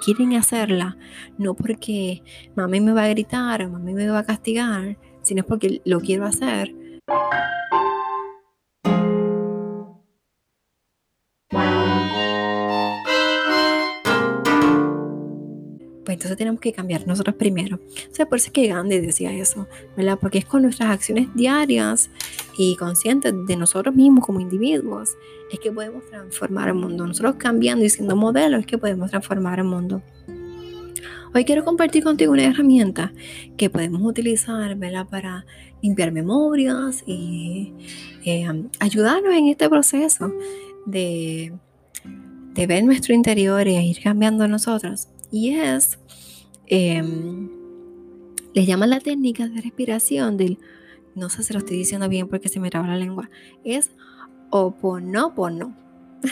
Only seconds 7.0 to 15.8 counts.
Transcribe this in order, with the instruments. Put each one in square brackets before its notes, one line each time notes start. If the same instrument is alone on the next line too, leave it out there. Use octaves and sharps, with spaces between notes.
[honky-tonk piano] D5 G#5 C6
F5 G6 A#6
G4 A5 C6
[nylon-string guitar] F3 G#3 G#4 F5
[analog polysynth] G2 F#3 B4 [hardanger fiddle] D#4
[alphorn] G#2 [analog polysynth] A#5
[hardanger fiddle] A5
[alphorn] D#4 [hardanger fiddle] C5 B5 [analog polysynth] E6 F#6 G6
[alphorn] D#4 [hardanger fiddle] F#4 C6
[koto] C3 G#3 A#3 E5
A#3 B3 D4 D#4 G4
D3 F3 A3